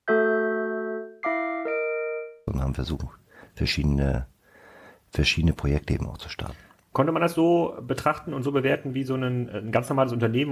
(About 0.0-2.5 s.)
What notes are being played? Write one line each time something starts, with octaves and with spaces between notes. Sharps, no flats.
A3 F#4 A4 E5 G6
E4 E5 F5 D6 C7
A#4 D#5 D7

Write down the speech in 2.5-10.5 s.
und haben versucht, verschiedene, verschiedene Projekte eben auch zu starten. Konnte man das so betrachten und so bewerten wie so ein, ein ganz normales Unternehmen,